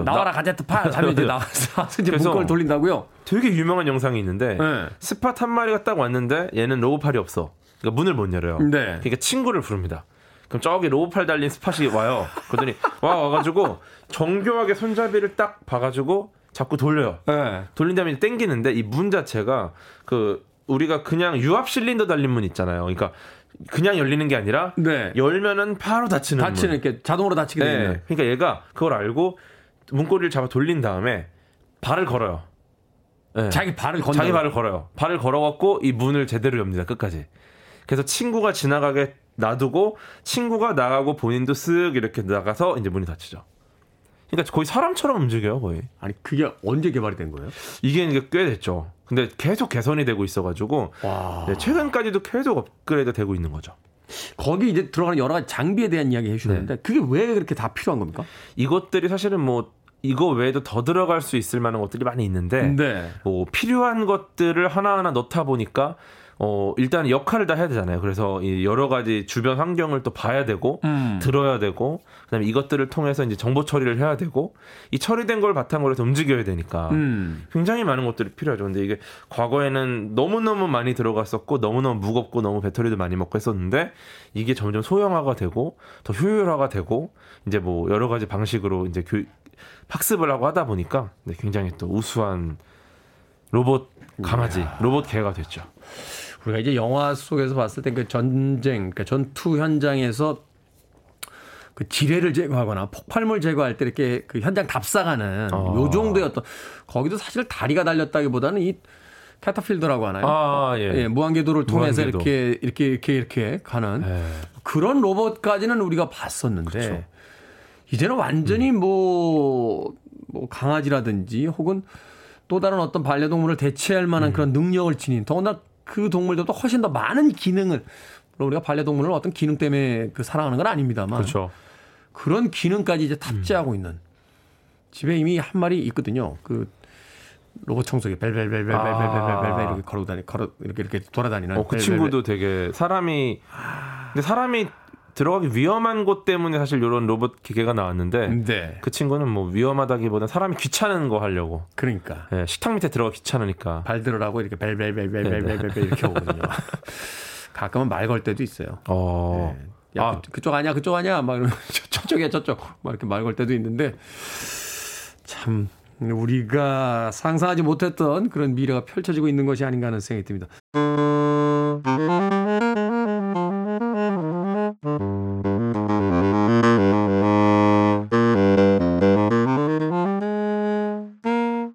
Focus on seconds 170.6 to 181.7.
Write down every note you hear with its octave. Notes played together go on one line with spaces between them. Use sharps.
D3
D3
C3
D#3
F3
G3
G3
G#3
A#3
G#3
A#3
G#3
G3
F3
G3
G#3
A#3
G#3
G3
F3
D#3
F3
G3
G#3
D3
G2
G2
A#2
G#2
G#2
G2
F2
G2
G#2
A#2
A#2
G2
G#2
G2
G#2
A#2
G2
G2
F2
G2
G#2
A#2
C3
D3
D#3
D#3
F3
G3
G#3
A#3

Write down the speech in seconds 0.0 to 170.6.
나와라 가제트 팔 하면 이제 나와서 이제 문고릴 돌린다고요? 되게 유명한 영상이 있는데 네. Spot 한 마리가 딱 왔는데 얘는 로봇 팔이 없어. 그러니까 문을 못 열어요. 네. 그러니까 친구를 부릅니다. 그럼 저기 로봇 팔 달린 스팟이 와요. 그러더니 와 와가지고 정교하게 손잡이를 딱 봐가지고 자꾸 돌려요. 네. 돌린 다음에 땡기는데 이 문 자체가 그 우리가 그냥 유압 실린더 달린 문 있잖아요. 그러니까 그냥 열리는 게 아니라 네. 열면은 바로 닫히는 닫히는 게 자동으로 닫히게 되는. 네. 그러니까 얘가 그걸 알고 문고리를 잡아 돌린 다음에 발을 걸어요. 네. 자기 발을 건 자기 발을 걸어요. 발을 걸어갖고 이 문을 제대로 엽니다. 끝까지. 그래서 친구가 지나가게 놔두고 친구가 나가고 본인도 쓱 이렇게 나가서 이제 문이 닫히죠. 그러니까 거의 사람처럼 움직여요, 거의. 아니, 그게 언제 개발이 된 거예요? 이게 이게 꽤 됐죠. 근데 계속 개선이 되고 있어가지고 네, 최근까지도 계속 업그레이드 되고 있는 거죠. 거기 이제 들어가는 여러 가지 장비에 대한 이야기 해주셨는데 네. 그게 왜 그렇게 다 필요한 겁니까? 이것들이 사실은 뭐 이거 외에도 더 들어갈 수 있을 만한 것들이 많이 있는데 네. 뭐 필요한 것들을 하나하나 넣다 보니까 어, 일단 역할을 다 해야 되잖아요. 그래서 이 여러 가지 주변 환경을 또 봐야 되고, 음. 들어야 되고, 그 다음에 이것들을 통해서 이제 정보 처리를 해야 되고, 이 처리된 걸 바탕으로 해서 움직여야 되니까, 음. 굉장히 많은 것들이 필요하죠. 근데 이게 과거에는 너무너무 많이 들어갔었고, 너무너무 무겁고, 너무 배터리도 많이 먹고 했었는데, 이게 점점 소형화가 되고, 더 효율화가 되고, 이제 뭐 여러 가지 방식으로 이제 교, 학습을 하고 하다 보니까, 네, 굉장히 또 우수한 로봇 강아지, 로봇 개가 됐죠. 우리가 이제 영화 속에서 봤을 때 그 전쟁, 그러니까 전투 현장에서 그 지뢰를 제거하거나 폭발물 제거할 때 이렇게 그 현장 답사가는 어. 요 정도의 어떤 거기도 사실 다리가 달렸다기보다는 이 캐터필드라고 하나요? 아, 예. 예 무한궤도를 통해서 무한궤도. 이렇게 이렇게 이렇게 이렇게 가는 예. 그런 로봇까지는 우리가 봤었는데 그렇죠. 이제는 완전히 음. 뭐, 뭐 강아지라든지 혹은 또 다른 어떤 반려동물을 대체할 만한 음. 그런 능력을 지닌 더구나 그 동물들도 훨씬 더 많은 기능을 물론 우리가 반려동물을 어떤 기능 때문에 그 사랑하는 건 아닙니다만 그렇죠. 그런 기능까지 이제 탑재하고 음. 있는 집에 이미 한 마리 있거든요. 그 로봇 청소기 벨벨벨벨벨벨벨벨 이렇게 걸어 다니 걸어 이렇게 이렇게 돌아다니는. 어, 그 친구도 되게 사람이 근데 사람이 들어가기 위험한 곳 때문에 사실 이런 로봇 기계가 나왔는데 네. 그 친구는 뭐 위험하다기보다 사람이 귀찮은 거 하려고. 그러니까. 네, 식탁 밑에 들어가 귀찮으니까. 발 들으라고 이렇게 벨벨벨벨벨벨벨. 이렇게 오거든요. 가끔은 말 걸 때도 있어요. 어. 네. 야, 아. 그, 쪽 아니야, 그쪽 아니야, 막 이러면 저쪽이야, 저쪽. 막 이렇게 말 걸 때도 있는데 참 우리가 상상하지 못했던 그런 미래가 펼쳐지고 있는 것이 아닌가 하는 생각이 듭니다.